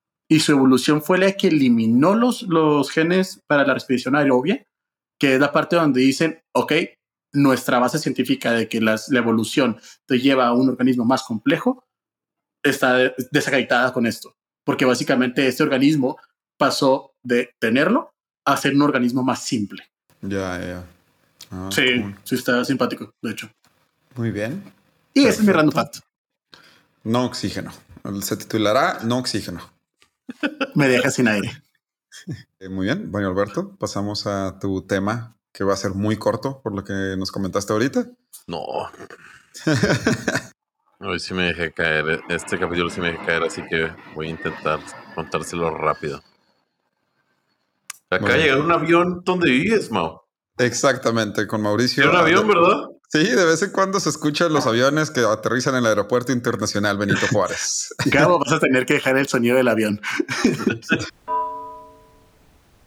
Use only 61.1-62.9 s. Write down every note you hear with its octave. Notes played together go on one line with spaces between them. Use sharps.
C#4 A4 D#5 B5 D#6